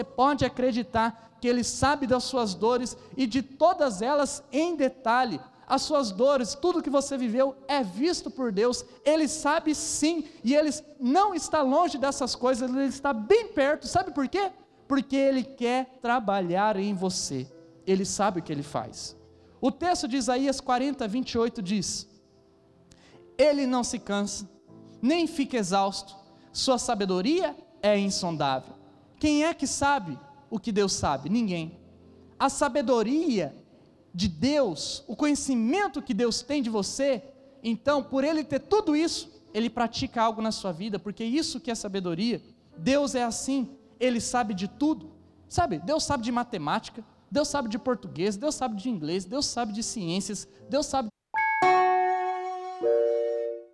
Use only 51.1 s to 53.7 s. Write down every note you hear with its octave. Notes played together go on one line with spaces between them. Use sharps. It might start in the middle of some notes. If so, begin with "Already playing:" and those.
A5 G#6 C#7
F#4
F4 A#4 D5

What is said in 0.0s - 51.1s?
pode acreditar que Ele sabe das suas dores e de todas elas em detalhe as suas dores, tudo que você viveu é visto por Deus, Ele sabe sim, e Ele não está longe dessas coisas, Ele está bem perto, sabe por quê? Porque Ele quer trabalhar em você, Ele sabe o que Ele faz. O texto de Isaías 40, 28 diz: Ele não se cansa, nem fica exausto, sua sabedoria é insondável. Quem é que sabe o que Deus sabe? Ninguém. A sabedoria de Deus, o conhecimento que Deus tem de você, então, por ele ter tudo isso, ele pratica algo na sua vida, porque isso que é sabedoria. Deus é assim, ele sabe de tudo. Sabe, Deus sabe de matemática, Deus sabe de português, Deus sabe de inglês, Deus sabe de ciências, Deus sabe